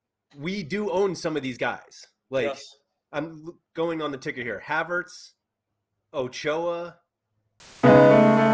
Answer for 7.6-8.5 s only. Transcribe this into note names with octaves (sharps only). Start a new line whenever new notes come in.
C#3 G#3 B3 D#4
A3
A3